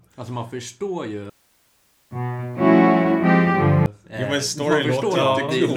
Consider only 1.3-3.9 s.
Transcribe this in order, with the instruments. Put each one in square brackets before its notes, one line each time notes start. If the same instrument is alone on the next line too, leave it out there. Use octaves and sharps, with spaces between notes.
[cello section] B2
F3 G3 A3 C#4 E4 F#4
F3 G#3 C4 G4
G2 D3 F3 G3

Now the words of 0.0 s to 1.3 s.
Alltså man förstår ju.